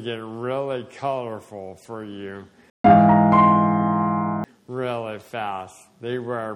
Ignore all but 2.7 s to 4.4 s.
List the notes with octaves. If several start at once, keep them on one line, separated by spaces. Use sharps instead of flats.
G#2 E3 F5
A#5
C6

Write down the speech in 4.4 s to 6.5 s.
really fast. They wear